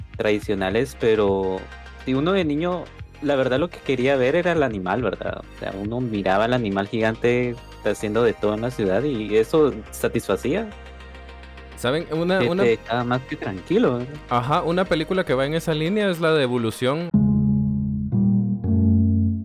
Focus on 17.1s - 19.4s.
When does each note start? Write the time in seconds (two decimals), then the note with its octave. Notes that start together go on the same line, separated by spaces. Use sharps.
17.14 G1 E2 C#3 G#3
18.12 A#2 G3
18.64 F#2 A3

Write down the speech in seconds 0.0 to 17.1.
tradicionales, pero si uno de niño, la verdad lo que quería ver era el animal, ¿verdad? O sea, uno miraba al animal gigante haciendo de todo en la ciudad y eso satisfacía. ¿Saben? Una, que una, te dejaba más que tranquilo. ¿verdad? Ajá, una película que va en esa línea es la de evolución.